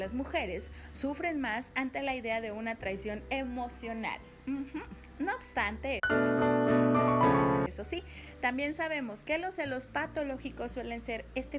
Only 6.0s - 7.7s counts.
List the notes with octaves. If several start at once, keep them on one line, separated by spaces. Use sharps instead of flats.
F#6
B2 A3 D4 F6
B2 A3 D4
B2 A3 D4
B2 A3 D4 D6
C#6
C#2 C#3 F3 A3 C#4 B5
C#6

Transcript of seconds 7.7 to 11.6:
eso sí, también sabemos que los celos patológicos suelen ser este